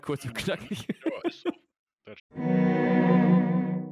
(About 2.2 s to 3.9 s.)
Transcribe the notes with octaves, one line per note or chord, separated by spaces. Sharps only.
D#3 F#3 B3